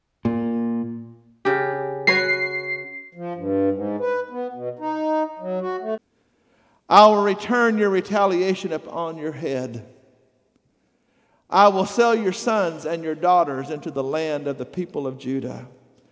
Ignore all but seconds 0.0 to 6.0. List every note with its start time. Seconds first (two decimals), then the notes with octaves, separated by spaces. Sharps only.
0.25 A#2
1.45 C#3 G4
2.07 F#4 B4 C#5 C7
3.15 F3
3.35 G2
3.72 G#2
4.00 B4
4.30 B3
4.53 B2
4.79 D#4
5.39 F#3
5.60 F#4
5.80 A3